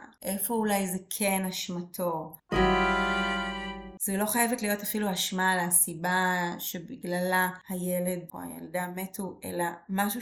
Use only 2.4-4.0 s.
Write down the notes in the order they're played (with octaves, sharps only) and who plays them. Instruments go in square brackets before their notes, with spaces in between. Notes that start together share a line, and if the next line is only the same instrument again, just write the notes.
[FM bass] G#1 [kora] F#3 E4 D#5 [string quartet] G3 G4 B5 [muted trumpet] F4